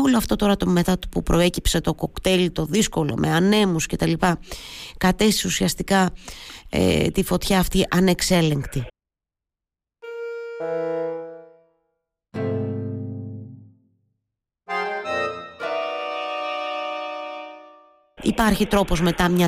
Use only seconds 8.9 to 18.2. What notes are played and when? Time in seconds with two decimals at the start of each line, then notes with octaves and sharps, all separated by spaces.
10.03 A#4
10.60 E3
12.34 G#2 C3 F3 A3
14.69 F#3 G#4 F5 G5 A5 C6
14.84 G#3 G5
15.04 F2 A#2 C4 D#5 D#6 E6
15.60 D#4 F#4 A#4 B4 D5 E5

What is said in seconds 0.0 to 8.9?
όλο αυτό τώρα το μετά που προέκυψε το κοκτέιλ το δύσκολο με ανέμους και τα λοιπά κατέστησε ουσιαστικά ε, τη φωτιά αυτή ανεξέλεγκτη